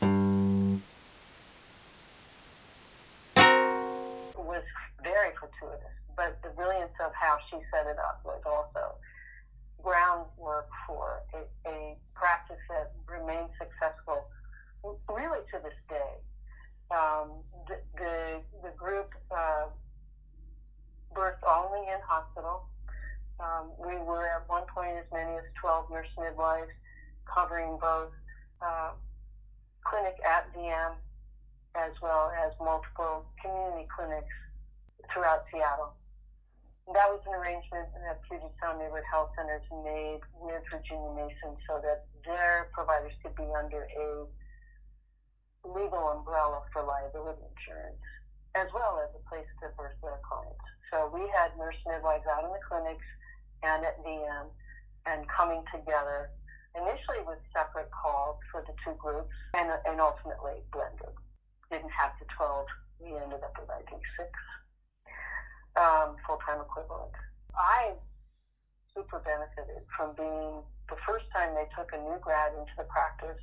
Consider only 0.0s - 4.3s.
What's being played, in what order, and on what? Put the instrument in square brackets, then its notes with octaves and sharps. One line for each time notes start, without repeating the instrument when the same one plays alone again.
[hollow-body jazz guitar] G2
[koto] C4 F#4 A#4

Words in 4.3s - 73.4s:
was very fortuitous. But the brilliance of how she set it up was also groundwork for a, a practice that remains successful really to this day. Um, the, the, the group uh, birthed only in hospital um, we were at one point as many as 12 nurse midwives covering both uh, clinic at VM as well as multiple community clinics throughout Seattle. That was an arrangement that Puget Sound Neighborhood Health Centers made with Virginia Mason so that their providers could be under a legal umbrella for liability insurance, as well as a place to birth their clients. So we had nurse midwives out in the clinics and at VM and coming together initially with separate calls for the two groups and, and ultimately blended. Didn't have the 12, we ended up with, I think, six um, full time equivalents. I super benefited from being the first time they took a new grad into the practice.